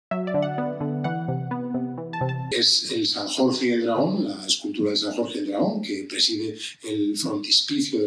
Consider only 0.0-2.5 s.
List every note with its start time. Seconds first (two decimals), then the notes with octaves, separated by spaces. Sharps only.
0.11 F#3 E5
0.27 D5
0.34 D3
0.42 F#5
0.58 B3
0.81 D3
1.04 E3 F#5
1.28 C3
1.51 B3
1.74 C3
1.98 E3
2.13 A5
2.21 C3
2.29 A5